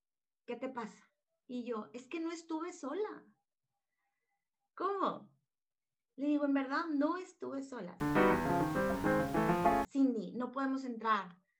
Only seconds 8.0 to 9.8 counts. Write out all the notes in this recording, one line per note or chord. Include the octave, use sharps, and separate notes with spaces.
D3
G3 B3 D#4 F#4
E2
C#3 F3
D#3
G3 C4
F#2
D#3 G#3 C4
C#3
E3 A3
F3
A3 C#4 F4 G#4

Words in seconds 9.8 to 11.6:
Cindy, no podemos entrar.